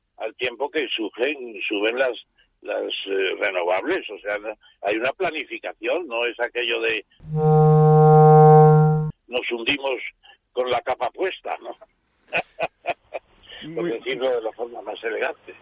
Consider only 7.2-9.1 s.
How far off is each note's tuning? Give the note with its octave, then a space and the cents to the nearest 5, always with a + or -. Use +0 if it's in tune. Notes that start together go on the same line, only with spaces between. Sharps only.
D#3 -20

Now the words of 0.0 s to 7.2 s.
al tiempo que suben, suben las las eh, renovables, o sea, hay una planificación, no es aquello de